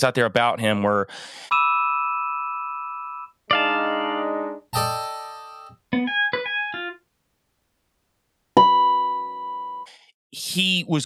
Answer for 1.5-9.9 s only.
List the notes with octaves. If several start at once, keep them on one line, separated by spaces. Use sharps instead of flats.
B5 D6 E6 D#7 E7
G#3 D4 D#4 D5 F5 A5
A4 D5 D#5 G5 A5
B3
G#5
B4
G#5
F4
B5